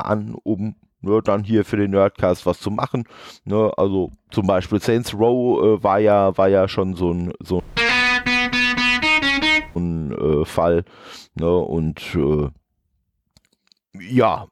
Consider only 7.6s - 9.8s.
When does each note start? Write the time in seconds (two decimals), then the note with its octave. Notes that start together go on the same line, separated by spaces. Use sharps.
7.77 A#3
7.89 B3
8.27 B3
8.53 B3
8.78 B3
9.03 D#4
9.23 C#4
9.42 D#4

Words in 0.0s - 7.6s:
an, um ne, dann hier für den Nerdcast was zu machen. Ne, also zum Beispiel Saints Row äh, war ja war ja schon so ein so